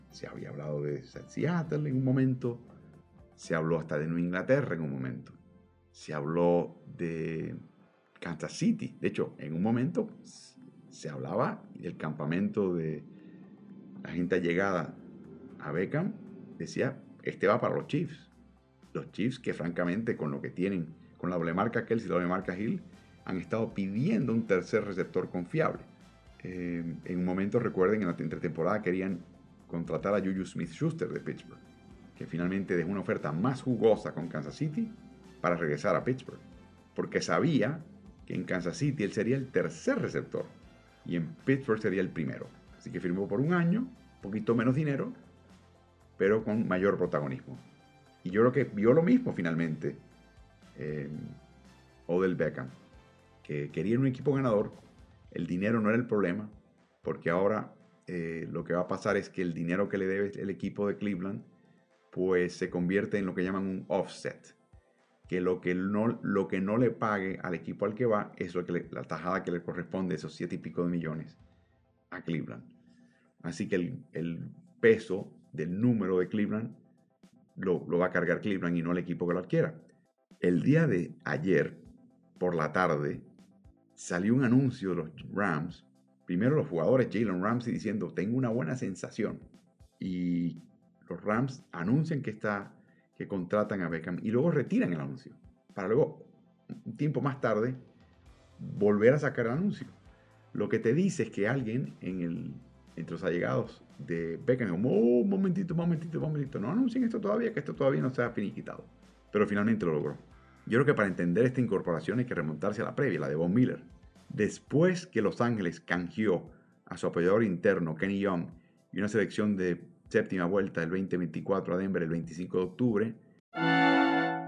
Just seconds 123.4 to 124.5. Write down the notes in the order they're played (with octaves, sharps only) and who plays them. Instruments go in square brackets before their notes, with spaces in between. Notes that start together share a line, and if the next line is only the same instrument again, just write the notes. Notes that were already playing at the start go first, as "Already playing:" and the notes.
[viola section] E3 C#4 F5 F#5 A5